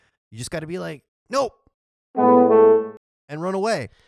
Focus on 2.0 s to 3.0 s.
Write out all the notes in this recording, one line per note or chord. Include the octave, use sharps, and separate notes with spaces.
A2 G#3 B3
A3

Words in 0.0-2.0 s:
You just got to be like, nope,